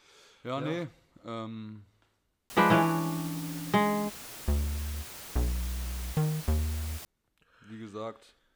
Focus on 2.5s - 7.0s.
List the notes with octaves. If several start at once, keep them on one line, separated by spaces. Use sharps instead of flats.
F3 G#3 D4 B4
E3 C#4 D4
G#3
D2
B1
D#3
D#2